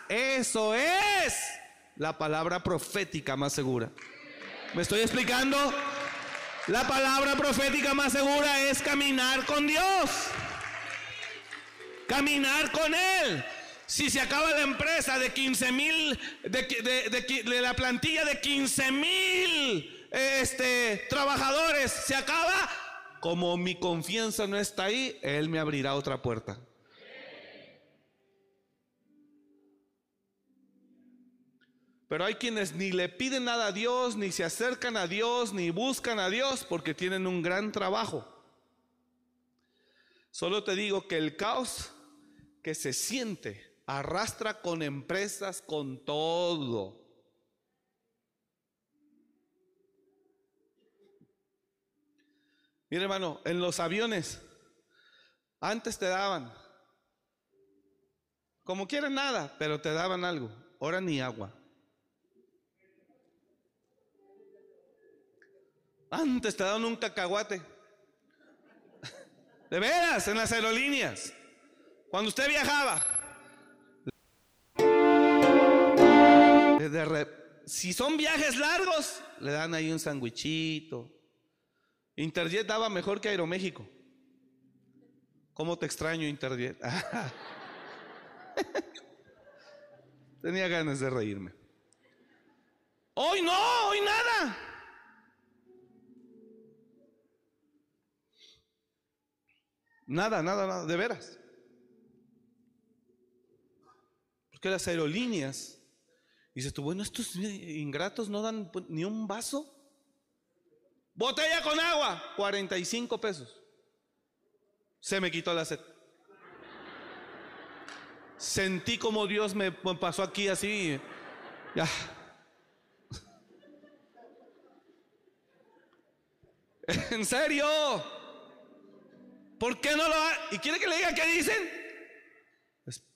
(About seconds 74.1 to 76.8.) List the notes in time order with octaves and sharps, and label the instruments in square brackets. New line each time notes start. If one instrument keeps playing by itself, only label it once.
[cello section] D4 F4 [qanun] A4
[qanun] C#4 C5 D#5
[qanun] A#3 F4 G#4 [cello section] D4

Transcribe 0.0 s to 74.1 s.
Eso es la palabra profética más segura. ¿Me estoy explicando? La palabra profética más segura es caminar con Dios. Caminar con Él. Si se acaba la empresa de 15 mil, de, la plantilla de 15 mil este, trabajadores, se acaba, como mi confianza no está ahí, Él me abrirá otra puerta. Pero hay quienes ni le piden nada a Dios, ni se acercan a Dios, ni buscan a Dios porque tienen un gran trabajo. Solo te digo que el caos que se siente arrastra con empresas, con todo. Mira hermano, en los aviones, antes te daban, como quieren nada, pero te daban algo, ahora ni agua. Antes te daban un cacahuate. De veras, en las aerolíneas. Cuando usted viajaba,